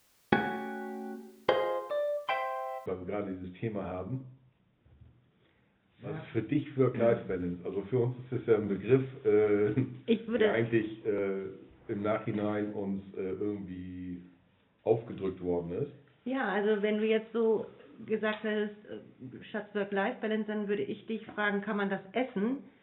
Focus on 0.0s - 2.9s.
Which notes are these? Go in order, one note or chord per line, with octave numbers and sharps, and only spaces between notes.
A3 C#4 F#4 G4 F#5 G#5
F4 G#4 C5 D#5 F5
D5
C5 E5 G5 C6